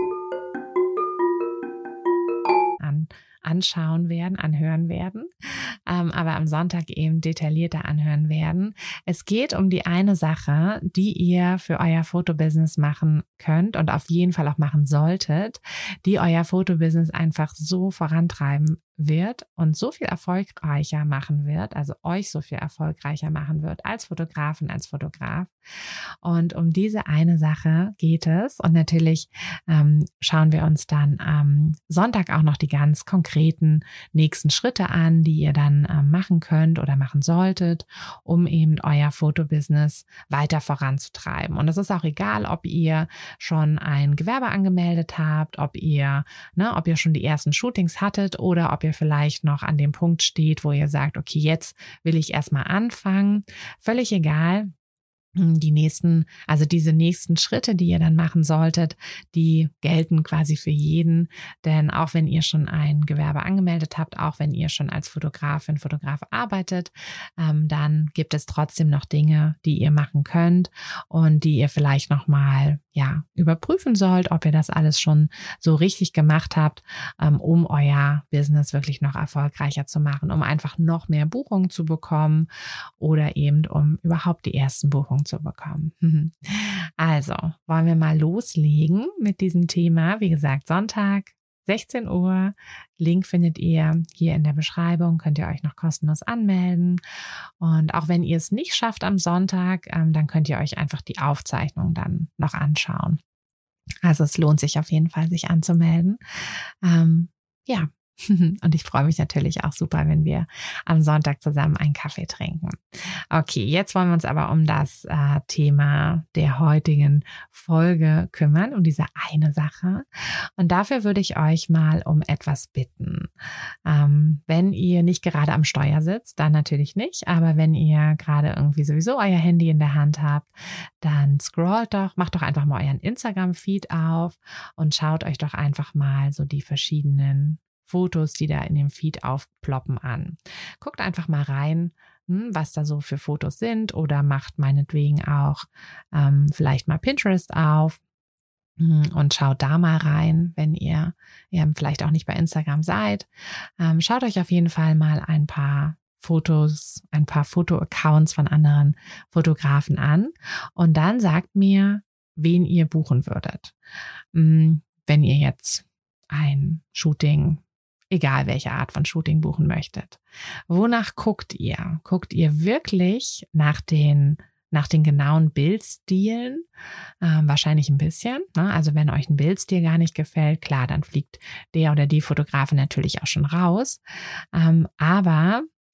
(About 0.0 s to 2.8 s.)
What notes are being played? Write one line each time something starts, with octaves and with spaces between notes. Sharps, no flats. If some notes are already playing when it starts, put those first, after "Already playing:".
Already playing: F#4 A5
A4
C5
C#4
F#4
A4
F4
A#4
C#4
C#4
F4
A#4
A5
F#4 G#5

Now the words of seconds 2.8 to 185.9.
an anschauen werden, anhören werden, ähm, aber am Sonntag eben detaillierter anhören werden. Es geht um die eine Sache, die ihr für euer Fotobusiness machen könnt und auf jeden Fall auch machen solltet, die euer Fotobusiness einfach so vorantreiben wird und so viel erfolgreicher machen wird, also euch so viel erfolgreicher machen wird als Fotografin, als Fotograf. Und um diese eine Sache geht es. Und natürlich ähm, schauen wir uns dann am Sonntag auch noch die ganz konkreten nächsten Schritte an, die ihr dann ähm, machen könnt oder machen solltet, um eben euer Fotobusiness weiter voranzutreiben. Und es ist auch egal, ob ihr schon ein Gewerbe angemeldet habt, ob ihr, ne, ob ihr schon die ersten Shootings hattet oder ob ihr vielleicht noch an dem Punkt steht, wo ihr sagt, okay, jetzt will ich erstmal anfangen. Völlig egal die nächsten, also diese nächsten Schritte, die ihr dann machen solltet, die gelten quasi für jeden. Denn auch wenn ihr schon ein Gewerbe angemeldet habt, auch wenn ihr schon als Fotografin, Fotograf arbeitet, ähm, dann gibt es trotzdem noch Dinge, die ihr machen könnt und die ihr vielleicht nochmal ja, überprüfen sollt, ob ihr das alles schon so richtig gemacht habt, ähm, um euer Business wirklich noch erfolgreicher zu machen, um einfach noch mehr Buchungen zu bekommen oder eben um überhaupt die ersten Buchungen zu bekommen. Also, wollen wir mal loslegen mit diesem Thema. Wie gesagt, Sonntag, 16 Uhr. Link findet ihr hier in der Beschreibung, könnt ihr euch noch kostenlos anmelden. Und auch wenn ihr es nicht schafft am Sonntag, ähm, dann könnt ihr euch einfach die Aufzeichnung dann noch anschauen. Also es lohnt sich auf jeden Fall, sich anzumelden. Ähm, ja, Und ich freue mich natürlich auch super, wenn wir am Sonntag zusammen einen Kaffee trinken. Okay, jetzt wollen wir uns aber um das äh, Thema der heutigen Folge kümmern, um diese eine Sache. Und dafür würde ich euch mal um etwas bitten. Ähm, wenn ihr nicht gerade am Steuer sitzt, dann natürlich nicht. Aber wenn ihr gerade irgendwie sowieso euer Handy in der Hand habt, dann scrollt doch, macht doch einfach mal euren Instagram-Feed auf und schaut euch doch einfach mal so die verschiedenen Fotos, die da in dem Feed aufploppen an. Guckt einfach mal rein, hm, was da so für Fotos sind oder macht meinetwegen auch ähm, vielleicht mal Pinterest auf hm, und schaut da mal rein, wenn ihr, ihr vielleicht auch nicht bei Instagram seid. Ähm, schaut euch auf jeden Fall mal ein paar Fotos, ein paar Foto-Accounts von anderen Fotografen an und dann sagt mir, wen ihr buchen würdet. Hm, wenn ihr jetzt ein Shooting egal welche Art von Shooting buchen möchtet. Wonach guckt ihr? Guckt ihr wirklich nach den nach den genauen Bildstilen ähm, wahrscheinlich ein bisschen. Ne? Also wenn euch ein Bildstil gar nicht gefällt, klar, dann fliegt der oder die Fotografe natürlich auch schon raus. Ähm, aber